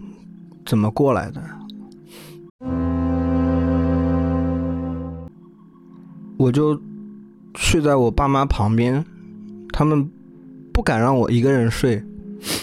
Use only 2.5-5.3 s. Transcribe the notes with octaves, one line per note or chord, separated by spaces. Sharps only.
E2 C4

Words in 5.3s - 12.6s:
我就睡在我爸妈旁边，他们不敢让我一个人睡，